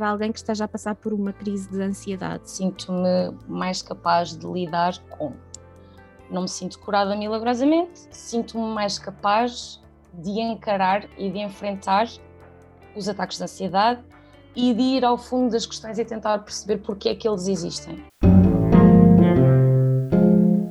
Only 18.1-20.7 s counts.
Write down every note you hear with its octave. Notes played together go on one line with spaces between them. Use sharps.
A#1 F#2 F#3 G3
A1 A2
G1 F3 G#3 A#3
A2 F3
C3
F3 G#3